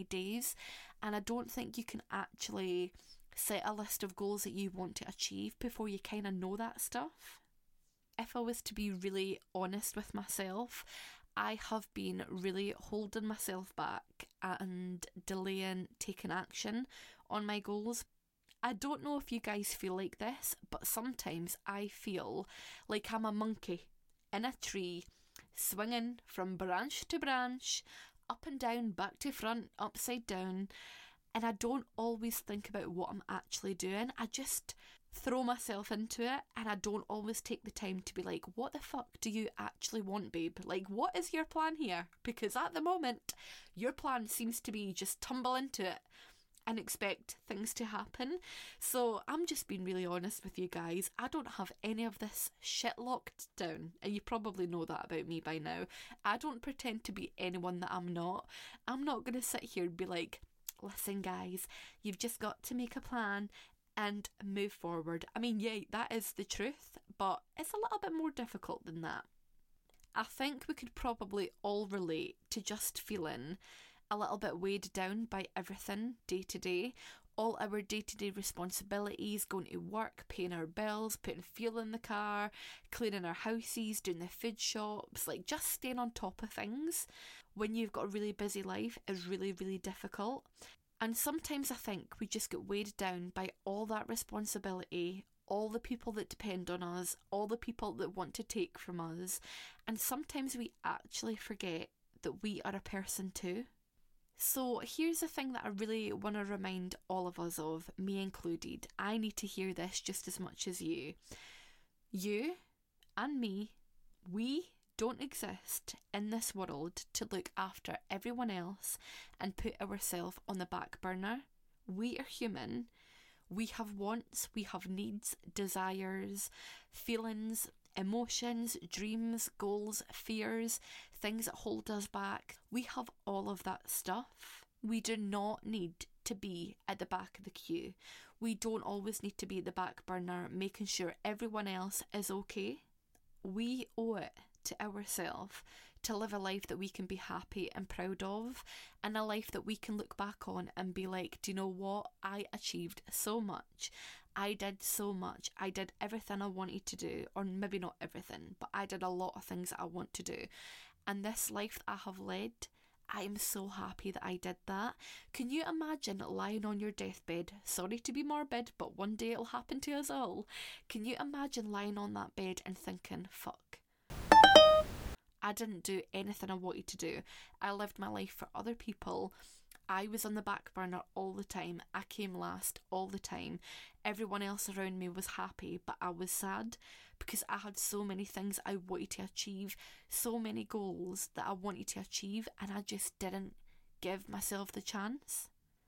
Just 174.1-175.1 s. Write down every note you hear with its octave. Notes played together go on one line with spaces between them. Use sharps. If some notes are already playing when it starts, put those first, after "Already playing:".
A5
G5
D#5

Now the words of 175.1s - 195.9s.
I didn't do anything I wanted to do. I lived my life for other people. I was on the back burner all the time. I came last all the time. Everyone else around me was happy, but I was sad because I had so many things I wanted to achieve, so many goals that I wanted to achieve, and I just didn't give myself the chance.